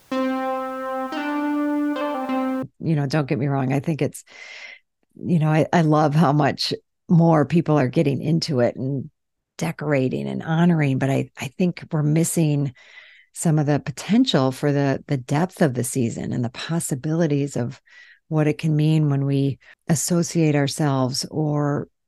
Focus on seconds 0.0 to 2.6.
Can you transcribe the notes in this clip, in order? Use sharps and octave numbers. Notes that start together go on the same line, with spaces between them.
C4
D#4
D4
C4
D4
C4
C4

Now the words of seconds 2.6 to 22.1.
you know don't get me wrong. I think it's you know, I, I love how much more people are getting into it and decorating and honoring, but I, I think we're missing some of the potential for the the depth of the season and the possibilities of what it can mean when we associate ourselves or